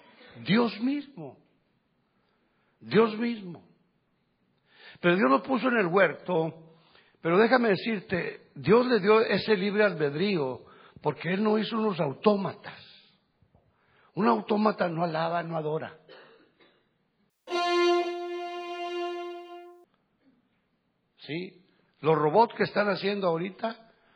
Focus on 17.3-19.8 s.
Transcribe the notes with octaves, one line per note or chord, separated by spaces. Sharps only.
F4
F4